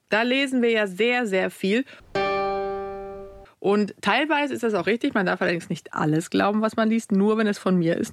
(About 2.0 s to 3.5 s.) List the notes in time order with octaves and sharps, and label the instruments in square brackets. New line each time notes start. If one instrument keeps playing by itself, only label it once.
[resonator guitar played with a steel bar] G3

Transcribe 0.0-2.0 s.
Da lesen wir ja sehr, sehr viel.